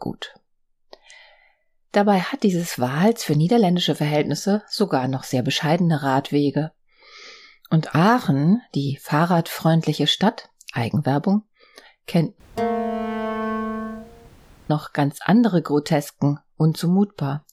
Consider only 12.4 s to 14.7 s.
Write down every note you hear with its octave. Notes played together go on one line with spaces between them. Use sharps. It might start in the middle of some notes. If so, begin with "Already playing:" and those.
A3 A#3